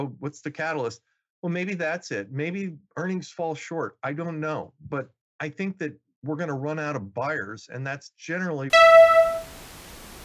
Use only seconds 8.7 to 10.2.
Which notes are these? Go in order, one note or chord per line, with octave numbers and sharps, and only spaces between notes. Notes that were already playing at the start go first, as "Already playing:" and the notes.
E5